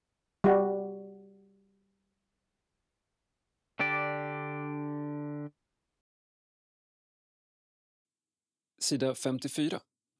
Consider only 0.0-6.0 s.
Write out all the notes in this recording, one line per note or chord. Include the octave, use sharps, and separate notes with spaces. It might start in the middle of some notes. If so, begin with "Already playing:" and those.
G3 F#4
D3 D4 G4 D5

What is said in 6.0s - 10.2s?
Sida 54.